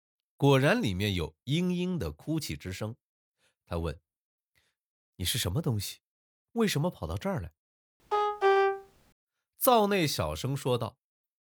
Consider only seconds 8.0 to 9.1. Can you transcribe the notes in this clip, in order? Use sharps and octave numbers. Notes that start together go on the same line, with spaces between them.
G#4
G4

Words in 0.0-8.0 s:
果然里面有嘤嘤的哭泣之声。他问：“你是什么东西？为什么跑到这儿来？”